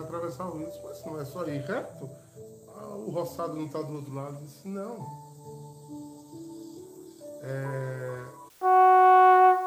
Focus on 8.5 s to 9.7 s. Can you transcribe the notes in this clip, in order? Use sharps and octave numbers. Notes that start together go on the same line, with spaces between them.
F#4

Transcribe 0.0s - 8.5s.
atravessar o rio. Eu disse, mas não é só ir reto? Ah, o roçado não está do outro lado. Eu disse, não. É,